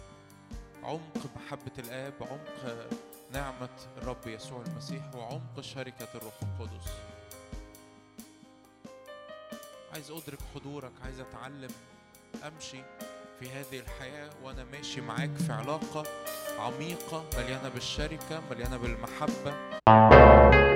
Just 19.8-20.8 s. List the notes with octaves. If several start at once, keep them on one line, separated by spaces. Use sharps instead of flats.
A2
C#2 B2 A3 C5
G#4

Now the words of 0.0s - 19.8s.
عمق محبة الآب عمق نعمة الرب يسوع المسيح وعمق شركة الروح القدس. عايز أدرك حضورك عايز أتعلم أمشي. في هذه الحياة وأنا ماشي معاك في علاقة عميقة مليانة بالشركة مليانة بالمحبة